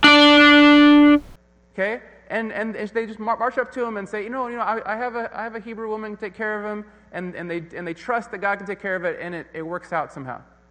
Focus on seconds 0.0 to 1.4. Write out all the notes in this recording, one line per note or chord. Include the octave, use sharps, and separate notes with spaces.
D4 D5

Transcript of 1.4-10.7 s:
okay? And, and they just march up to him and say, you know, you know I, I, have, a, I have a Hebrew woman take care of him, and, and, they, and they trust that God can take care of it, and it, it works out somehow.